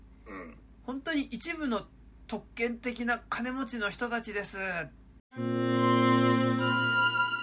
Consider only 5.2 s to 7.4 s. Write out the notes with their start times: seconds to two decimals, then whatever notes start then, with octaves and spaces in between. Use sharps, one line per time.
5.37 A#2 C4
5.76 C6
6.60 B5 F6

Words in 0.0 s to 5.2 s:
うん。本当に一部の特権的な金持ちの人たちですっ